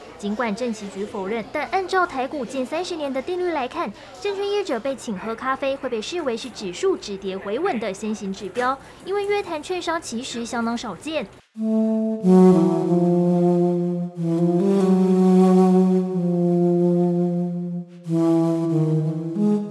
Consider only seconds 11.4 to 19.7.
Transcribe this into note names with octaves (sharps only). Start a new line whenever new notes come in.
A3
F#3
E3
F3
E3
F3
G3
F#3
F3
E3
D#3
E3
G#3